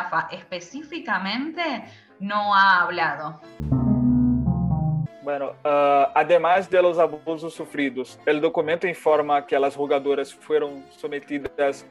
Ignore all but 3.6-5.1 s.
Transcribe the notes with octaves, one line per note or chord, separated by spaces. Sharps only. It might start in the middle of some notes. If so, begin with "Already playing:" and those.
Already playing: D2
C3 C4
B3
G#3
B3
D2
C3 F3
D#3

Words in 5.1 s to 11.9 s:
Bueno, uh, además de los abusos sufridos, el documento informa que las jugadoras fueron sometidas